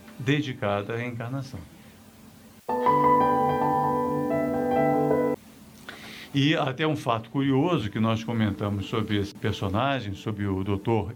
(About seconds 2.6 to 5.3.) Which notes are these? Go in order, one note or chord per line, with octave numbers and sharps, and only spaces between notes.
B3 A5
D3 B5
B3 B5
D4 G5
D3
G5
D3
A5
D3
A5
B3
D3
D3
E5
B3
G5
B3
G5
D3 E5
D3
B3 B4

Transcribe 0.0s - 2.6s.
dedicada à reencarnação.